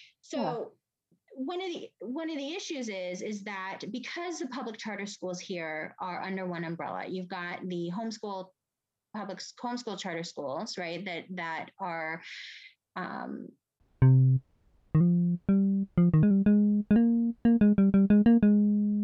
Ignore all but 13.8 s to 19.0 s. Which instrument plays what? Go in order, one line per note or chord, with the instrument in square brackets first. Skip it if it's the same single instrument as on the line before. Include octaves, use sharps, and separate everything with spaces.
[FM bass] C3
D#3
F3
G3
F3
D#3
G#3
G3
G#3
G#3
A#3
A#3
G#3
G3
G3
G#3
A#3
G#3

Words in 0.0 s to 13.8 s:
So yeah. one of the one of the issues is is that because the public charter schools here are under one umbrella, you've got the homeschool public homeschool charter schools, right? That that are um,